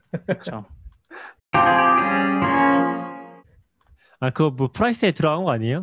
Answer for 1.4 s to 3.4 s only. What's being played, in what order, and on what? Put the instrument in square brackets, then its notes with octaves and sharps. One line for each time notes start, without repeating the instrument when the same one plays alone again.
[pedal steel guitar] F3 C4 G4
G#4
G4
G3 C#4 G#4
F3 A#3 C#4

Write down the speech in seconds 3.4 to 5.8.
아, 그거 뭐 price에 들어간 거 아니에요?